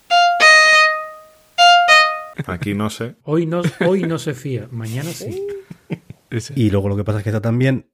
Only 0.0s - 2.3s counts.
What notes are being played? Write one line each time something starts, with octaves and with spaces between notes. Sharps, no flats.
F5
D#5
F5
D#5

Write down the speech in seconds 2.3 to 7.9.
Aquí no sé. Hoy no, hoy no se fía, mañana sí. Y luego lo que pasa es que está también